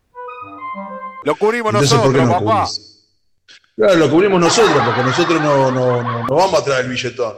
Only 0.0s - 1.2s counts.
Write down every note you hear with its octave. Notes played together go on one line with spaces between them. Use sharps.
B4
D#6
G2
C6
G3
C5
C6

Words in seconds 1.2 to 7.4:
Lo cubrimos nosotros, papá. Claro, lo cubrimos nosotros, porque nosotros no, no, no, vamos a traer el billetón.